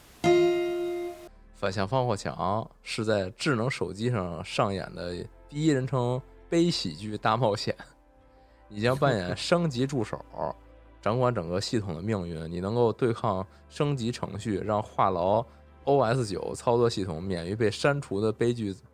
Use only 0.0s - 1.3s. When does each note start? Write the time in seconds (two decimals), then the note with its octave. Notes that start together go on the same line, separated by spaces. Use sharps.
0.24 F4 D#5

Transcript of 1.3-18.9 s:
反向防火墙是在智能手机上上演的。第一人称悲喜剧大冒险，你将扮演 升级助手，掌管整个系统的命运。你能够对抗升级程序，让话痨 OS 九操作系统免于被删除的悲剧